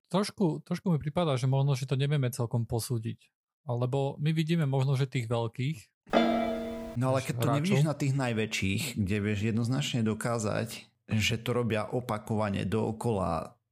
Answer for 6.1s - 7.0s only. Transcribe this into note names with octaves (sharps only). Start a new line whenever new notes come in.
A#3 E4 F5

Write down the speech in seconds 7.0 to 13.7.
No ale keď to hráčov, nevidíš na tých najväčších, kde vieš jednoznačne dokázať, že to robia opakovane dookola,